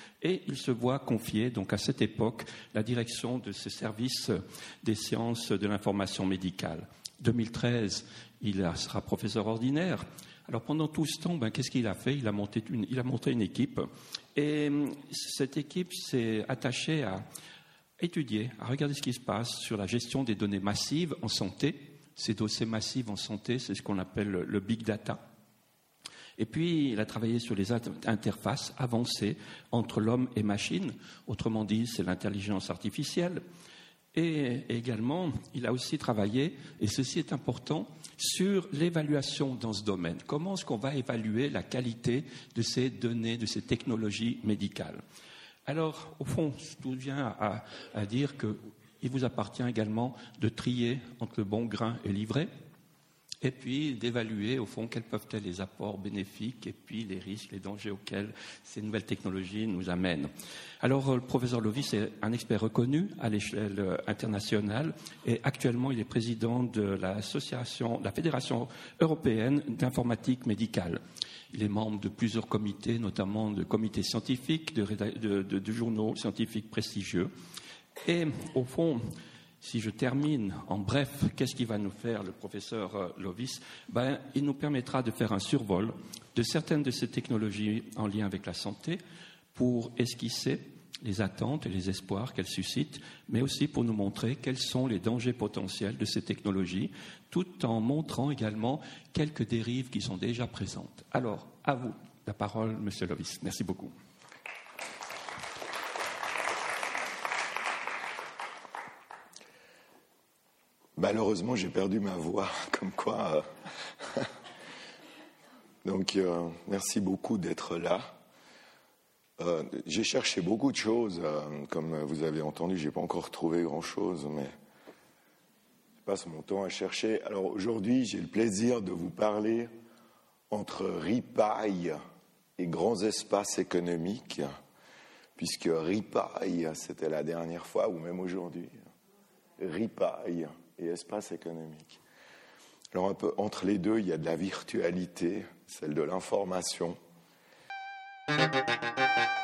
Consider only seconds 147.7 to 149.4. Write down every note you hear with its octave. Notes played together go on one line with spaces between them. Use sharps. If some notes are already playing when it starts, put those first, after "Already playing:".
Already playing: G5
D3
C3 D#3
C3
A#2
A#2
C3 G5
A#2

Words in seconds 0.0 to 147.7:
et il se voit confier, donc à cette époque, la direction de ce service des sciences de l'information médicale. 2013, il sera professeur ordinaire. Alors pendant tout ce temps, ben, qu'est-ce qu'il a fait? Il a, monté une, il a monté une équipe, et cette équipe s'est attachée à étudier, à regarder ce qui se passe sur la gestion des données massives en santé. Ces dossiers massifs en santé, c'est ce qu'on appelle le big data. Et puis, il a travaillé sur les interfaces avancées entre l'homme et machine. Autrement dit, c'est l'intelligence artificielle. Et également, il a aussi travaillé, et ceci est important, sur l'évaluation dans ce domaine. Comment est-ce qu'on va évaluer la qualité de ces données, de ces technologies médicales? Alors, au fond, tout vient à, à dire qu'il vous appartient également de trier entre le bon grain et l'ivraie et puis d'évaluer au fond quels peuvent être les apports bénéfiques et puis les risques, les dangers auxquels ces nouvelles technologies nous amènent. Alors le professeur Lovis est un expert reconnu à l'échelle euh, internationale et actuellement il est président de l'association, la Fédération européenne d'informatique médicale. Il est membre de plusieurs comités, notamment de comités scientifiques, de, de journaux scientifiques prestigieux. Et au fond, si je termine en bref, qu'est-ce qu'il va nous faire le professeur euh, Lovis? Ben, Il nous permettra de faire un survol de certaines de ces technologies en lien avec la santé pour esquisser les attentes et les espoirs qu'elles suscitent, mais aussi pour nous montrer quels sont les dangers potentiels de ces technologies, tout en montrant également quelques dérives qui sont déjà présentes. Alors, à vous la parole, Monsieur Lovis. Merci beaucoup. Malheureusement, j'ai perdu ma voix, comme quoi. Euh, donc, euh, merci beaucoup d'être là. Euh, j'ai cherché beaucoup de choses, comme vous avez entendu, j'ai pas encore trouvé grand-chose, mais je passe mon temps à chercher. Alors aujourd'hui, j'ai le plaisir de vous parler entre ripaille et grands espaces économiques, puisque ripaille, c'était la dernière fois, ou même aujourd'hui. Ripaille et espace économique. Alors un peu entre les deux, il y a de la virtualité, celle de l'information.